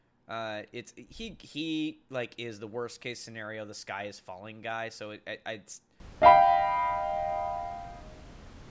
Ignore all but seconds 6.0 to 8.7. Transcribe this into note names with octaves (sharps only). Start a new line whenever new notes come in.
D#5 F5 G5 B5